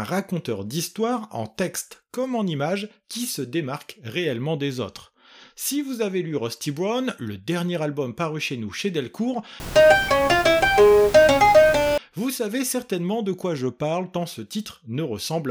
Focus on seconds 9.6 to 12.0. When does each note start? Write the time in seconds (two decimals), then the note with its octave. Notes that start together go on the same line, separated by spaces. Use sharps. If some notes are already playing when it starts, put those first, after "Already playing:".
9.76 D#4
9.90 G5
10.11 C#4
10.30 F4
10.45 E4
10.62 G5
10.78 G#3
11.14 D#4
11.29 C#4
11.41 G#4
11.55 D#4
11.74 D4